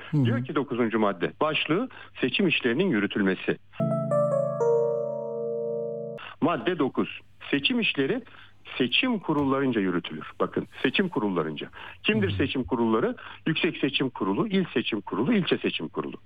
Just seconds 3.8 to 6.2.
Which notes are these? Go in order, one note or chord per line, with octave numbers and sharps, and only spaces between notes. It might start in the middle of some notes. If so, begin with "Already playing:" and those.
Already playing: C#3 E3 A3 E5
E5
D5
C#5
A#4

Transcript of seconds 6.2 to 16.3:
Madde 9, seçim işleri seçim kurullarınca yürütülür. Bakın seçim kurullarınca. Kimdir seçim kurulları? Yüksek Seçim Kurulu, İl Seçim Kurulu, İlçe Seçim Kurulu.